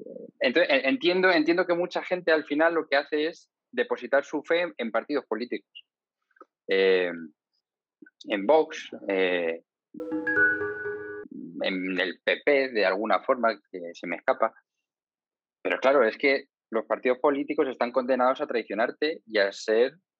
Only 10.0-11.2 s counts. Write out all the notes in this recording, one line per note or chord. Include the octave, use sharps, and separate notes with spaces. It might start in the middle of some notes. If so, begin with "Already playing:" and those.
Already playing: D#4 B4
D#4
G#6
G#4 F#6
G#4
G#4